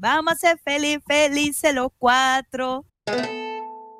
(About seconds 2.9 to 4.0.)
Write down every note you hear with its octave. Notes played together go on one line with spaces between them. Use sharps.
G#3
B3
A3
A4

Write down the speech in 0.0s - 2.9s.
Vamos a ser feliz, felices los cuatro.